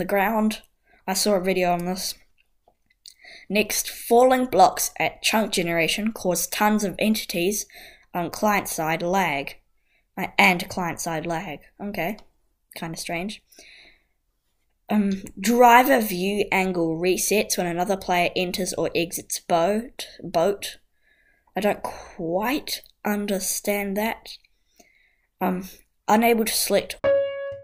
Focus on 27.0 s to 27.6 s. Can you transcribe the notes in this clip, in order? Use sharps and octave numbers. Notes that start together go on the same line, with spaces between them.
C#5